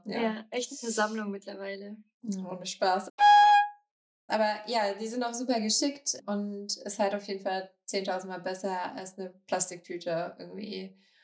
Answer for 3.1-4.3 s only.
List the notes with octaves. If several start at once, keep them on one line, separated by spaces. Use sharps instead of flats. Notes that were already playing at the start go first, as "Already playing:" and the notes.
G#5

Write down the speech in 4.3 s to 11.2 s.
Aber ja, die sind auch super geschickt und ist halt auf jeden Fall 10.000 Mal besser als eine Plastiktüte irgendwie